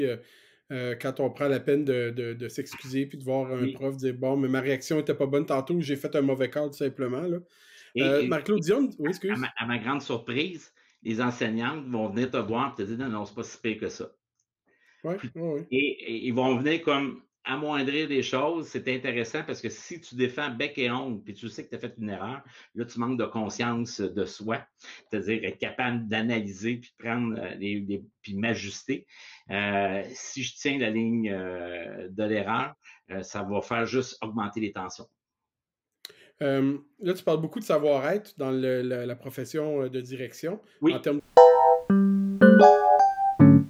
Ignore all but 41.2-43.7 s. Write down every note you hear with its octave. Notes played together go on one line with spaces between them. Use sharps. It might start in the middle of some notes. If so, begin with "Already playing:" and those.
B4 E5 G5 A5 A#5
G3
G3 A3 C5 F#6
G#4 D5 F#5 G#5
G5
G#2 D3 F#3 A3 C#4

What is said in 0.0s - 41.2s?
Euh, euh, quand on prend la peine de, de, de s'excuser puis de voir un prof dire bon mais ma réaction était pas bonne tantôt j'ai fait un mauvais cas tout simplement là. Euh, Marc-Claude Dion, oui excuse. à ma, grande surprise les enseignantes vont venir te voir et te dire non, non, c'est pas si pire que ça. Ouais, Et, ils vont venir comme amoindrir des choses. C'est intéressant parce que si tu défends bec et ongle, puis tu sais que tu as fait une erreur, là, tu manques de conscience de soi. C'est-à-dire être capable d'analyser puis prendre euh, les, puis m'ajuster. Euh, si je tiens la ligne euh, de l'erreur, ça va faire juste augmenter les tensions. Euh, là, tu parles beaucoup de savoir-être dans la, profession euh, de direction, en termes